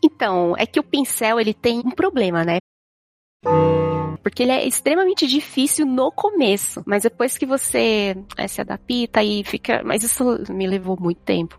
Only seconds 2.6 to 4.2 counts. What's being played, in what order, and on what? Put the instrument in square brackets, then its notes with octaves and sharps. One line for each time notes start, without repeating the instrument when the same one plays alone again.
[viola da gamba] F#2 D#3 [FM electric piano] B4 A5 D#6